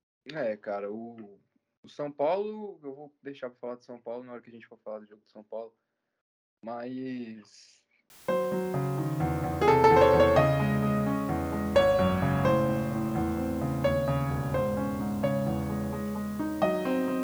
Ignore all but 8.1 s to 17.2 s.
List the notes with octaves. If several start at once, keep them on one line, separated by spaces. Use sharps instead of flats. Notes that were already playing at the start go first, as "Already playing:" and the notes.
F#3 C5
F#3
C#3
D#3
E2
E2
G#4
C3 A4
A4
E2
C5
C#5
E2
C#5
C#3 D#5
G#3
G#3
C#4
E2
G#3
G#1 C#5
F#2
C#3
A2 C5
A2
A2
E2
C4
C#3
D#2 C#5
C#3
E1
G#2 C5
C#4
G#2
C#3 C#5
E2
G#3
G#3
G#3
D#4
F#3 D#5
C4
C4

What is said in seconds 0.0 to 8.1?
É, cara, o, o São Paulo, eu vou deixar para falar de São Paulo na hora que a gente for falar do jogo de São Paulo. Mas